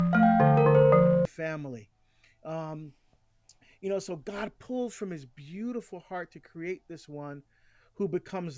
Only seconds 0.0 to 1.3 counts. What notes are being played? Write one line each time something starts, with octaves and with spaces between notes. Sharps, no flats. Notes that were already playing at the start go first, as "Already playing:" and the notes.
Already playing: F3
A3 F5
G5
D3 A4
A#4
D3
C5
F3